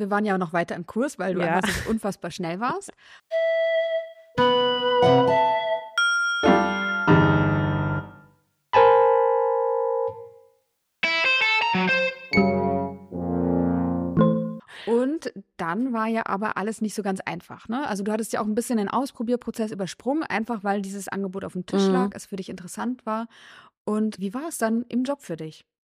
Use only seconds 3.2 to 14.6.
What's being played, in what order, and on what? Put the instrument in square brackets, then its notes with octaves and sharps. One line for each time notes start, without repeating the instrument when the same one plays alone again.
[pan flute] E5
[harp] B3 [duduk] B4 [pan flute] B5
[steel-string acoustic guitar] C3 E5 F#5
[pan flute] E5 [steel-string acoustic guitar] A5
[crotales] F6
[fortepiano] G3 F4 A4 [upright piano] D5
[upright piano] G1 G3 D#4 [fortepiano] E2
[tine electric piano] A#4 C5 G#5 A5 B5
[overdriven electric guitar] E4
C5
A4
A#5
F#3
C5
[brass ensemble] F#2 C#3 [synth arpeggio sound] G3 C#7
[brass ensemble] F2 A#2
[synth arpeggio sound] E3 A3 C5